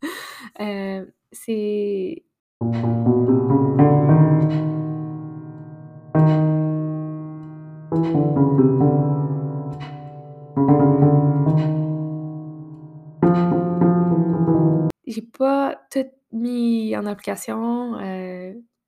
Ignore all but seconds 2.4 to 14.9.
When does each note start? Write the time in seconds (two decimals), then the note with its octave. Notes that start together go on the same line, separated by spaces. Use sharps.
2.61 A#2
2.83 A#2
3.06 B2
3.28 C3
3.50 C#3
3.79 D3
4.09 D#3
6.15 D#3
7.92 E3
8.14 D3
8.36 C#3
8.58 C3
8.80 D3
10.56 C#3
10.68 D3
10.79 C#3
11.02 D3
11.46 D#3
13.22 F3
13.51 F3
13.81 F3
14.11 E3
14.33 E3
14.48 E3
14.55 D#3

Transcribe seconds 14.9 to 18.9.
J'ai pas tout mis en application, euh,